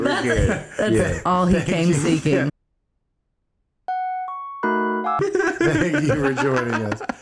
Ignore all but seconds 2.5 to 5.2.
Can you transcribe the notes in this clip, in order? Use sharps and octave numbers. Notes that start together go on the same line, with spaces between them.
F#5
C#6
A3 D#4 F#4 A#4 B5 F#6
F5 F#5 G#5 D6 E6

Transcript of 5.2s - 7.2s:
Thank you for joining us.